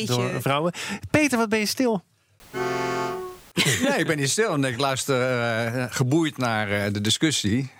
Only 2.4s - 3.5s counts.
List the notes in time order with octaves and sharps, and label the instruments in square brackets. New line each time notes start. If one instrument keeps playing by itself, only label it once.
[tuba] C3 [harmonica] F3 A3 [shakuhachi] F#4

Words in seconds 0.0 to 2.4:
door vrouwen. Peter, wat ben je stil?